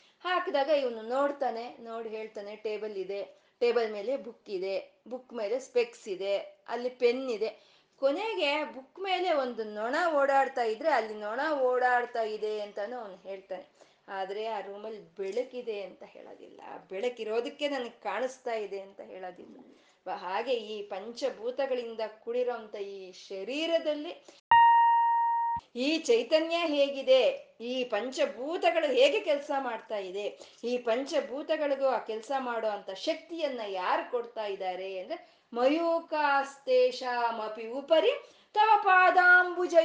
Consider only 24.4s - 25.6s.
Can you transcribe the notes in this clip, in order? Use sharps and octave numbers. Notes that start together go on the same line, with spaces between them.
A#5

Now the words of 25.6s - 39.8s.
ಈ ಚೈತನ್ಯ ಹೇಗಿದೆ? ಈ ಪಂಚಭೂತಗಳು ಹೇಗೆ ಕೆಲಸ ಮಾಡ್ತಾ ಇದೆ? ಈ ಪಂಚಭೂತಗಳಿಗೂ ಆ ಕೆಲಸ ಮಾಡೋ ಅಂತ ಶಕ್ತಿಯನ್ನ ಯಾರು ಕೊಡ್ತಾ ಇದ್ದಾರೆ ಅಂದ್ರೆ ಮಯೂಕಾಸ್ತೇಶಾಮಪಿ ಉಪರಿ ತವ ಪಾದಾಂಬುಜ